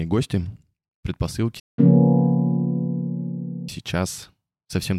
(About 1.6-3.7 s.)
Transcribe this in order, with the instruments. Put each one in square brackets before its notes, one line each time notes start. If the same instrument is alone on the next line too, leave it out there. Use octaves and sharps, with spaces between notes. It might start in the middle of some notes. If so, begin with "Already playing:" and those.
[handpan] C#3 F3 A#3 B3 C#4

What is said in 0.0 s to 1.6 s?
гости, предпосылки